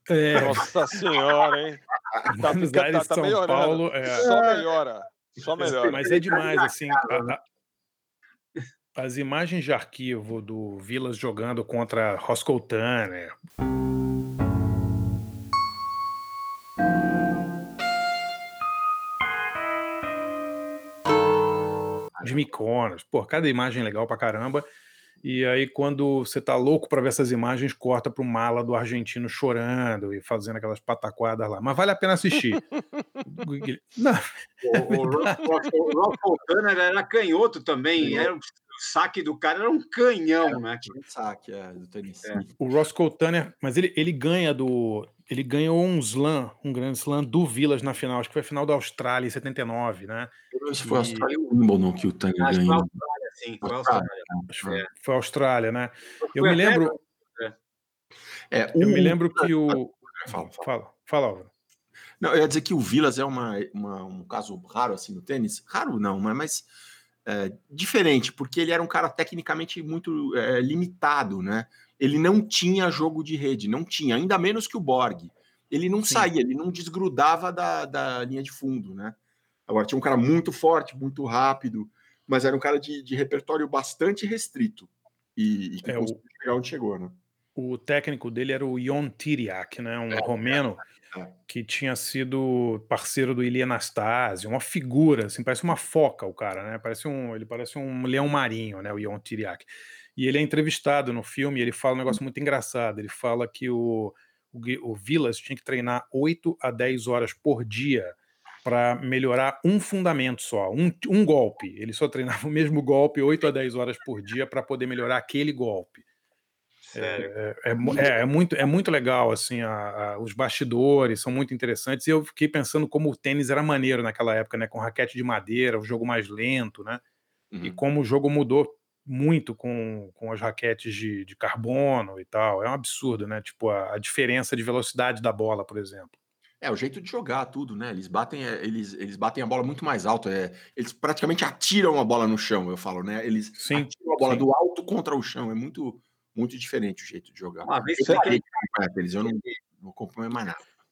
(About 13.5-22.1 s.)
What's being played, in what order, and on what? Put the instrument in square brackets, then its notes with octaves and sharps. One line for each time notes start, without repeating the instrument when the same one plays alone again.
[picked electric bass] C2 C3
B1 F#2 A2 C#4
[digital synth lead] C#6
[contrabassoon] F#1 [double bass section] F3 [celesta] D#4 F5 G6
[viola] F5
[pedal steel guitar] D#6
G#4 A#4 F#5 C6
E4 D#5
D4 C5 D#5
[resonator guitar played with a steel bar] G2 D#3 A4